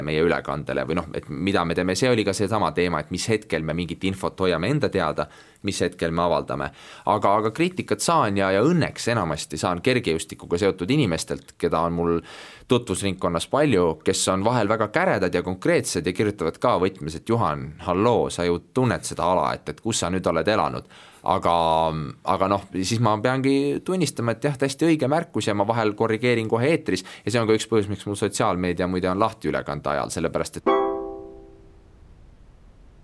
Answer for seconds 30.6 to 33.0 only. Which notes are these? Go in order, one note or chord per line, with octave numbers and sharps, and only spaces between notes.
E4 G4 C5 C#6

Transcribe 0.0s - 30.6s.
meie ülekandele või noh, et mida me teeme, see oli ka seesama teema, et mis hetkel me mingit infot hoiame enda teada, mis hetkel me avaldame. aga, aga kriitikat saan ja, ja õnneks enamasti saan kergejõustikuga seotud inimestelt, keda on mul tutvusringkonnas palju, kes on vahel väga käredad ja konkreetsed ja kirjutavad ka võtmes, et Juhan, halloo, sa ju tunned seda ala, et, et kus sa nüüd oled elanud aga, aga noh, siis ma peangi tunnistama, et jah, täiesti õige märkus ja ma vahel korrigeerin kohe eetris. Ja see on ka üks põhjus, miks mul sotsiaalmeedia muide on lahti ülekande ajal, sellepärast